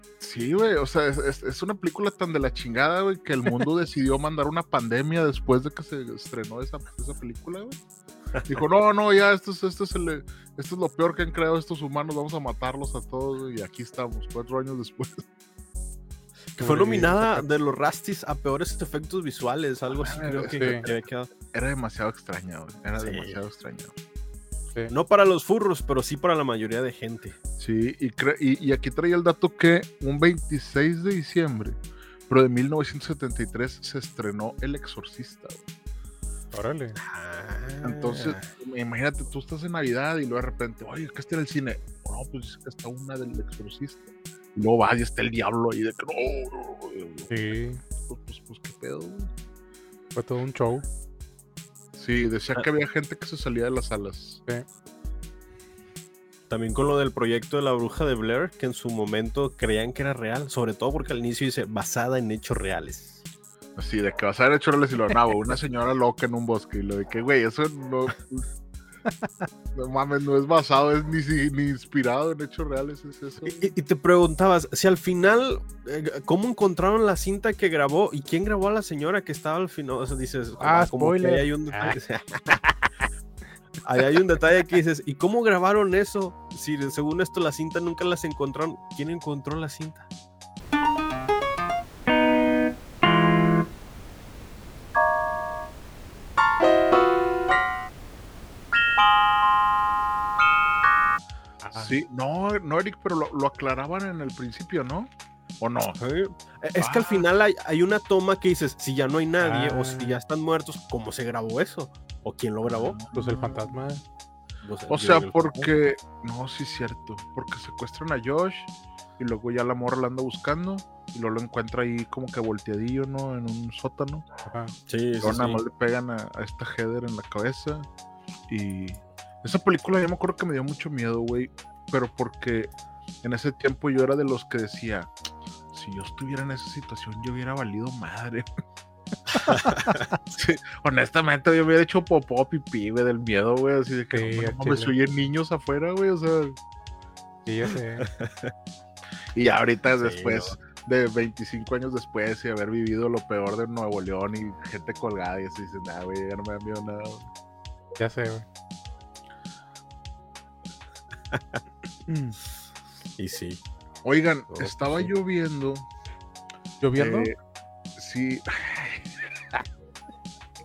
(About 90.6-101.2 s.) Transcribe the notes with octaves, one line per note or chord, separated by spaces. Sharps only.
D4
A#5
D#4
C3
G#4
C#5
F3
F5
B3 D#4
E3 G#3 F4
D#5 F5 A#5 C#6 D6 G#6
A5 A#5 C6 C#6 F6 A6
E4 F#4 C5 D#5
F4 F#4 B4 C#6 D#6 E6
F#5 C6 D6 F6 A#6 B6
F6 G#6 A#6 E7 F7 G7
G#5 C6 D#6 D7 F#7 G7
C6
D#6 F6 C#7 D#7 E7 G7
C#6 D6 F#6 G#6 A#6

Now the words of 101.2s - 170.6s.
Sí, no, no, Eric, pero lo, lo aclaraban en el principio, ¿no? ¿O no? Eh, Es que al Ah. final hay, hay una toma que dices, si ya no hay nadie o si Ah. ya están muertos, ¿cómo se grabó eso? ¿O quién lo grabó? Pues el fantasma. Pues, O sea, porque. No, sí, es cierto. Porque secuestran a Josh y luego ya la morra la anda buscando y luego lo encuentra ahí como que volteadillo, ¿no? En un sótano. Ajá. Sí, sí, nada sí. más le pegan a, a esta Heather en la cabeza. Y esa película yo me acuerdo que me dio mucho miedo, güey. Pero porque en ese tiempo yo era de los que decía, si yo estuviera en esa situación, yo hubiera valido madre. Sí, honestamente, yo hubiera hecho popó, pipí, güey, del miedo, güey. Así de que Sí, no, chile. oyen niños afuera, güey. O sea, Sí, ya sé. y ahorita Sí, después, de 25 años después y haber vivido lo peor de Nuevo León y gente colgada, y así dices, nah, güey, ya no me da miedo nada. güey". Ya sé, güey. Mm. Y sí. Oigan, Oh, estaba sí. yo viendo. ¿Lloviendo? eh, sí.